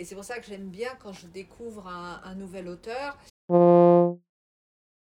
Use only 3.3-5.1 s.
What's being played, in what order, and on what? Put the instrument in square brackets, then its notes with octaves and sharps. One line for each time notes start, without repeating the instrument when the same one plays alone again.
[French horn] F3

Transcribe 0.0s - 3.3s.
et c'est pour ça que j'aime bien quand je découvre un, nouvel auteur.